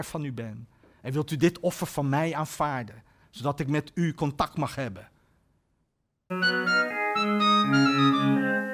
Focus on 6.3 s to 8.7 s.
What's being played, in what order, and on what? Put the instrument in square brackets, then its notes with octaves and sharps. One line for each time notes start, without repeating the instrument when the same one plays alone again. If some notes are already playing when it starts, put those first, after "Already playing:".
Already playing: [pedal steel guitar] F#3
[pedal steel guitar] B3 [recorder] F#6
[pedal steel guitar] D#4 [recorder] F6
[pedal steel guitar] G#4
[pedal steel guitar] G#3 [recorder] E6
[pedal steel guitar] D#4 [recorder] D#6
[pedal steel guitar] C#3
[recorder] F6
[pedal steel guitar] C#3 [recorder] E6
[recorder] D#6
[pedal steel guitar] G#3 [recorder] D6
[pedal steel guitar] C4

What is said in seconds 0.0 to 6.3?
van u ben. En wilt u dit offer van mij aanvaarden, zodat ik met u contact mag hebben.